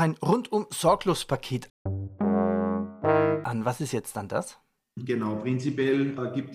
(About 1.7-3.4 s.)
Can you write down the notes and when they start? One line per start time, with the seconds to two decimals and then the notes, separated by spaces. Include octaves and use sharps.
1.85 G2
2.20 F#2 G#3
3.04 G#2 D#3 E4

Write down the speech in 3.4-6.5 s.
an. Was ist jetzt dann das? Genau, prinzipiell äh, gibt